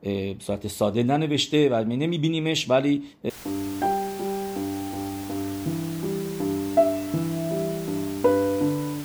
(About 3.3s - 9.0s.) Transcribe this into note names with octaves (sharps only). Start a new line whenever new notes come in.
G2
G3 G5
G3
G2
G2
G2
E3
G3
G2
G2 E5
E3
G3
G2
G2 B4
D3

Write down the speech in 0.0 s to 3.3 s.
صورت ساده ننوشته و می نمیبینیمش ولی